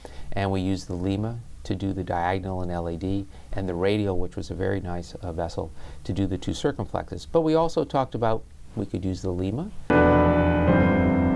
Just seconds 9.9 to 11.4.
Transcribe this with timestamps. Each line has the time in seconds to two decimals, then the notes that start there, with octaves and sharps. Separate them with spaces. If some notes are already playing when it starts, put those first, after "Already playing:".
Already playing: F1 E2 B2 A3 D4 B4
10.68 G1 F2 C3 G3 C5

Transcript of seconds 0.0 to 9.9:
And we used the LIMA to do the diagonal and LAD, and the radial, which was a very nice uh, vessel, to do the two circumflexes. But we also talked about we could use the LIMA